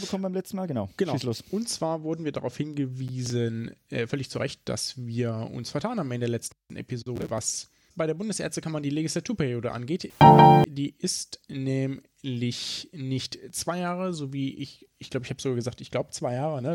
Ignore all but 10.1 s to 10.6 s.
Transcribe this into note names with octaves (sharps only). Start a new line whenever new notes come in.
D3 F3 A3 G5 A#5
G5 A#5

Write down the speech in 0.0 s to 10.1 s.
bekommen beim letzten Mal? Genau. Genau. Schieß los. Und zwar wurden wir darauf hingewiesen, äh, völlig zu Recht, dass wir uns vertan haben in der letzten Episode, was bei der Bundesärztekammer die Legislaturperiode angeht.